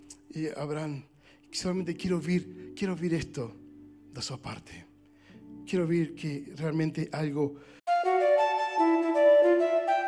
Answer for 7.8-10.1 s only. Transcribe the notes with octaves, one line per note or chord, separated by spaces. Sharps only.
F5
F#4
D5
A5
A5
E4
E4
D5
F4
E5
G5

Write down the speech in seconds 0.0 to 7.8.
E Abraão, solamente quero ouvir, quero ouvir isto da sua parte. Quero ouvir que realmente algo